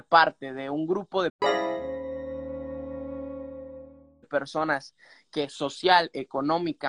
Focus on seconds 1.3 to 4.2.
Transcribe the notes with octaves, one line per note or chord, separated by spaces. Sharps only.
G3 E4 G#4 C5 D5 F5 B5 A#6
D#2 C#4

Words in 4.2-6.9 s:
personas que social, económica,